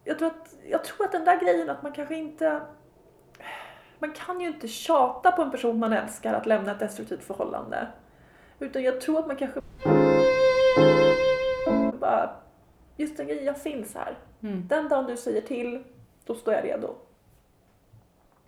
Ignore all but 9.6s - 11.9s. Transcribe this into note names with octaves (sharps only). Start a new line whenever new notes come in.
D#3 G#3 C#4 F4 A4 C5
D#3 G#3 C#4 F4 A4
A3 C#4 E4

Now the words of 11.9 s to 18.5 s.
bara, just den grejen, jag finns här. Den dagen du säger till, då står jag redo.